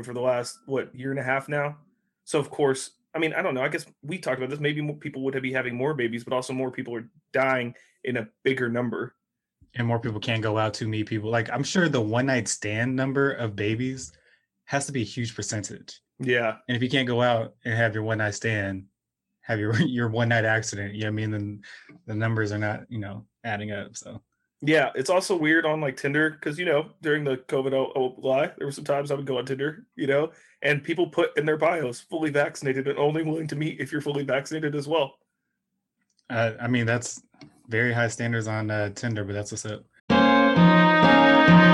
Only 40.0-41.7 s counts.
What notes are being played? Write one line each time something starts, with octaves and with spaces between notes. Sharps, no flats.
A#3 C#4 C5
F3 D#4
A#3 C#4
F3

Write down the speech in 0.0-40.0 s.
for the last what year and a half now? So of course, I mean, I don't know. I guess we talked about this. Maybe more people would be having more babies, but also more people are dying in a bigger number. and more people can't go out to meet people. Like I'm sure the one night stand number of babies has to be a huge percentage. Yeah, And if you can't go out and have your one night stand, have your your one night accident, you know what I mean? Then the numbers are not, you know, adding up. So yeah. It's also weird on like Tinder because you know during the COVID oh, lie, there were some times I would go on Tinder, you know, and people put in their bios fully vaccinated and only willing to meet if you're fully vaccinated as well. uh, I mean that's very high standards on uh, Tinder, but that's what's up.